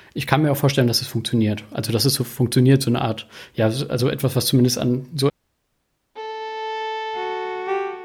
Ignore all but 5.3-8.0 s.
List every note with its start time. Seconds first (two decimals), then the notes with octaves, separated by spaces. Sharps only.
6.16 A4
7.16 F#4
7.67 G4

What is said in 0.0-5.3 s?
ich kann mir auch vorstellen, dass es funktioniert. Also, dass es so funktioniert, so eine Art, ja, also etwas, was zumindest an so